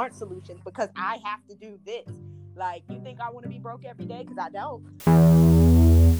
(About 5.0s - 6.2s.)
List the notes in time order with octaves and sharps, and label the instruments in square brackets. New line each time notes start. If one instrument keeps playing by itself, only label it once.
[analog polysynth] E2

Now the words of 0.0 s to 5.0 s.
aren't solutions because I have to do this. Like, you think I want to be broke every day because I don't.